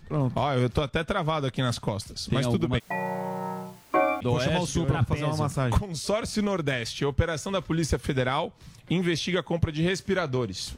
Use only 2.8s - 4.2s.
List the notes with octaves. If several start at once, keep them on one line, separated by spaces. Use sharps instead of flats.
B2 D#3 F#3 F5 A5
F2 C#4 D#4 C#5 F#5 C#6 D6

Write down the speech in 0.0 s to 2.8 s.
Pronto. Ó, eu tô até travado aqui nas costas, Tem mas tudo bem.